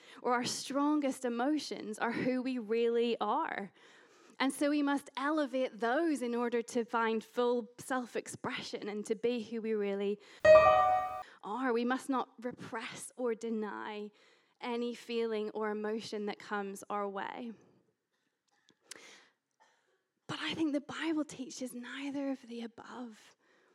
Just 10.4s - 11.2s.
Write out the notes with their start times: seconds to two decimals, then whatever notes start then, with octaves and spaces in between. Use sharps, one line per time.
10.45 D#5
10.55 D6
10.65 F#5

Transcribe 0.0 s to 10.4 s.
or our strongest emotions are who we really are. And so we must elevate those in order to find full self expression and to be who we really